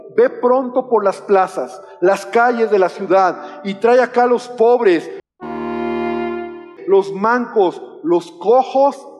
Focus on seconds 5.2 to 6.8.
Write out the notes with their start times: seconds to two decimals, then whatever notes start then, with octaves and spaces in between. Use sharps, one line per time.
5.42 D#2 F4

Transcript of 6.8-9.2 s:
los mancos, los cojos